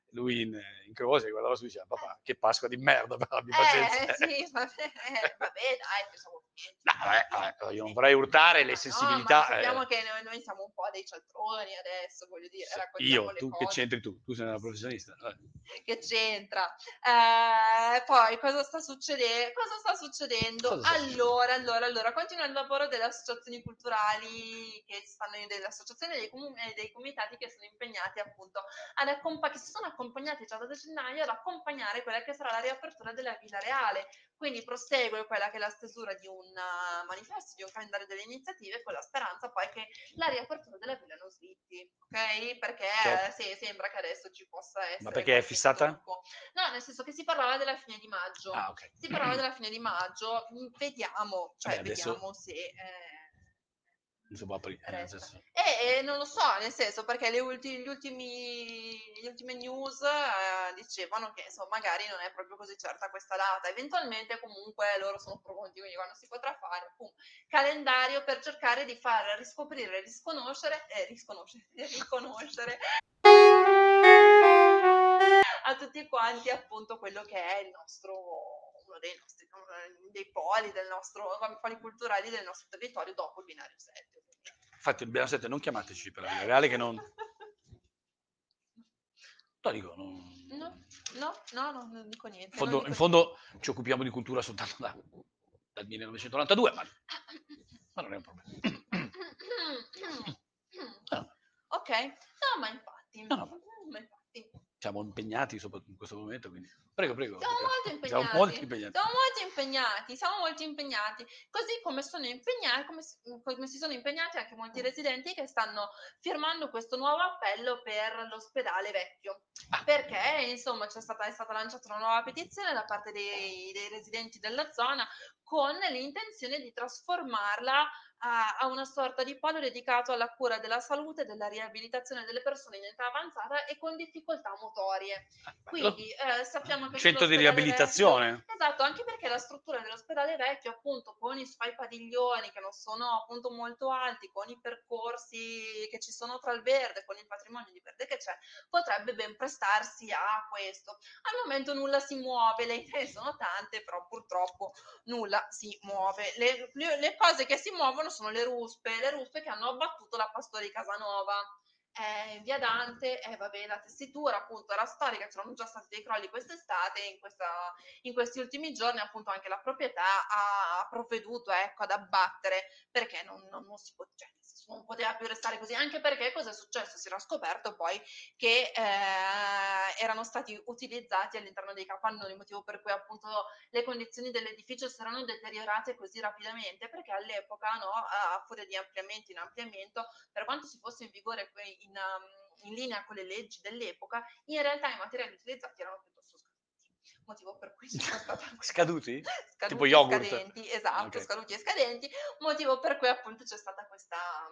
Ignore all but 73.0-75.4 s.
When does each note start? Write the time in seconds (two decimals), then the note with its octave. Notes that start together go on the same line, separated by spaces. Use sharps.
73.25 F#4 G#4
73.65 G4
74.03 F#4 G#4
74.42 F4 G4
74.82 F#4
75.20 G4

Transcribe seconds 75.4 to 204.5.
a tutti quanti appunto quello che è il nostro uno dei nostri dei poli del nostro poli culturali del nostro territorio dopo il binario 7 Infatti, Binario 7 non chiamateci per la Villa Reale che non... No, dico, non... No, no, no, no, non dico niente. In fondo, in fondo ci occupiamo di cultura soltanto da dal 1992, ma, ma non è un problema. ok, no, ma infatti, No, no. ma infatti. Siamo impegnati soprattutto in questo momento, quindi prego, prego. Siamo molto Siamo impegnati. molto impegnati. Siamo molto impegnati, siamo molto impegnati, così come sono impegnati, come, si- come si sono impegnati anche molti residenti che stanno firmando questo nuovo appello per l'ospedale vecchio. Ah. Perché insomma c'è stata, è stata lanciata una nuova petizione da parte dei, dei residenti della zona con l'intenzione di trasformarla a, a una sorta di polo dedicato alla cura della salute e della riabilitazione delle persone in età avanzata e con difficoltà motorie. Ah. Quindi eh, sappiamo che Centro di riabilitazione. vecchio- esatto, anche perché la struttura dell'ospedale vecchio, appunto, con i suoi padiglioni che non sono appunto molto alti, con i percorsi che ci sono tra il verde, con il patrimonio di verde che c'è, potrebbe ben prestarsi a questo. Al momento nulla si muove, le idee sono tante, però purtroppo nulla si muove. Le- le cose che si muovono sono le ruspe, le ruspe che hanno abbattuto la Pastori Casanova. Eh, via Dante, eh, vabbè, la tessitura appunto era storica, c'erano già stati dei crolli quest'estate, in, questa, in questi ultimi giorni appunto anche la proprietà ha, provveduto ecco, ad abbattere perché non, non- non si può- cioè, non poteva più restare così, anche perché cosa è successo? Si era scoperto poi che eh, erano stati utilizzati all'interno dei capannoni, motivo per cui appunto le condizioni dell'edificio si erano deteriorate così rapidamente, perché all'epoca, no, a furia di ampliamento in ampliamento, per quanto si fosse in vigore que- in, um, in linea con le leggi dell'epoca, in realtà i materiali utilizzati erano piuttosto scaduti, motivo per cui c'era stata Scaduti? scaduti Tipo yogurt. scadenti, esatto, Ok. scaduti e scadenti, motivo per cui appunto c'è stata questa